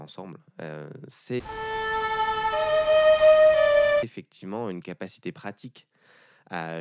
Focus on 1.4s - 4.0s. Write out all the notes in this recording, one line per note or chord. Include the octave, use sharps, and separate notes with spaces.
A4
D#5
D#5
D#5
D5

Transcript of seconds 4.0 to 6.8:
effectivement une capacité pratique à